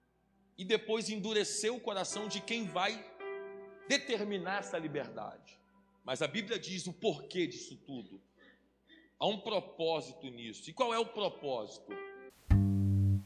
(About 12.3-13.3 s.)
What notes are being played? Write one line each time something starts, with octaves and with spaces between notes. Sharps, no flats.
G2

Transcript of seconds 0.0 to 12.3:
e depois endurecer o coração de quem vai determinar essa liberdade. Mas a Bíblia diz o porquê disso tudo. Há um propósito nisso. E qual é o propósito?